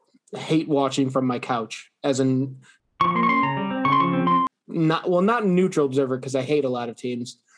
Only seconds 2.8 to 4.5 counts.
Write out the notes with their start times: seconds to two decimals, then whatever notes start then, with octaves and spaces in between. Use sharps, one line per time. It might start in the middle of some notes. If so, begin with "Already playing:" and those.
3.01 F3 C#6
3.11 C#6
3.15 A#3 C6
3.23 C#6
3.29 C#4 C6
3.43 C#3 A#5
3.57 G3
3.71 C4
3.85 C#3 C#6
3.92 C6
4.00 F3 C#6
4.13 C4
4.27 C4 C6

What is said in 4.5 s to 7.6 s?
not well, not neutral observer because I hate a lot of teams,